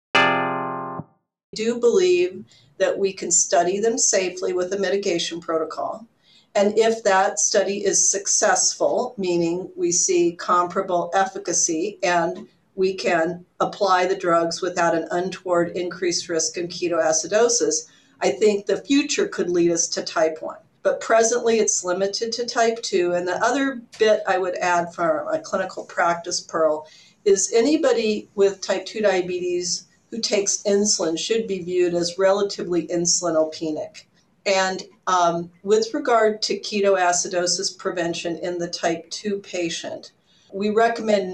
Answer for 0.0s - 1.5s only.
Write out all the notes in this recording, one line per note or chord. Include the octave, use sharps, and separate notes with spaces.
C3 F3 G#4 D5 A5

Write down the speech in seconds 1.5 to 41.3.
do believe that we can study them safely with a mitigation protocol. And if that study is successful, meaning we see comparable efficacy and we can apply the drugs without an untoward increased risk in ketoacidosis, I think the future could lead us to type 1. But presently it's limited to type 2. And the other bit I would add from a clinical practice, Pearl, is anybody with type 2 diabetes who takes insulin should be viewed as relatively insulinopenic. And um, with regard to ketoacidosis prevention in the type 2 patient, we recommend